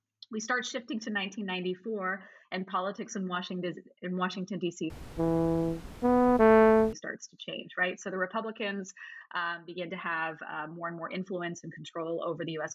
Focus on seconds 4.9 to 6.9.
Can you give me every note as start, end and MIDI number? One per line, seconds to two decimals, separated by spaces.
5.18 5.74 52
6.03 6.34 59
6.39 6.87 57